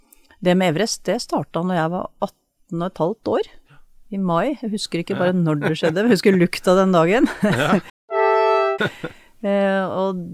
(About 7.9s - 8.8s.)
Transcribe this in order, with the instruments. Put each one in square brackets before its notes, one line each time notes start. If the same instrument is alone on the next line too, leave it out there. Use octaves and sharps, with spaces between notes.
[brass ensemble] G4 E5 [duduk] A4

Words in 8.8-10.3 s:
Eh, og